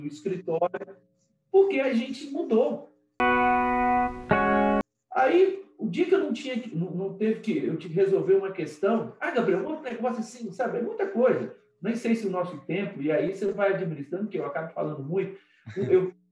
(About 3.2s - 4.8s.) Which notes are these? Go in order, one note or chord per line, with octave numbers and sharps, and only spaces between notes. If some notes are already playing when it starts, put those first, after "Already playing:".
Already playing: B3 F#4 B4
G#3 C#4 F#4 C#5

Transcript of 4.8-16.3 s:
Aí, o dia que eu não tinha, não, não teve que, eu tive que resolver uma questão, ah, Gabriel, um negócio assim, sabe, é muita coisa. Nem sei se o nosso tempo, e aí você vai administrando, que eu acabo falando muito. Eu